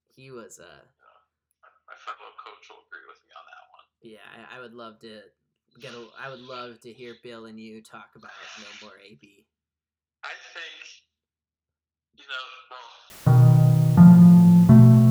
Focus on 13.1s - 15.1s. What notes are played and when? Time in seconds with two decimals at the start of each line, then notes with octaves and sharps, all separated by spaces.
13.26 B2 D#3
13.97 A2 F3
14.69 B2 A3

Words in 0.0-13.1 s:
He was uh My fellow coach will agree with me on that one. Yeah, I, I would love to get a. I would love to hear Bill and you talk about no more AB. I think, you know, well,